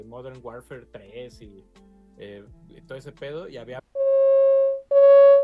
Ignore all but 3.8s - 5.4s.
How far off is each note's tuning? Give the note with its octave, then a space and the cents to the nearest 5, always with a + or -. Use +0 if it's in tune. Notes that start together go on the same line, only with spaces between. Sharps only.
C#5 -35
C#5 +10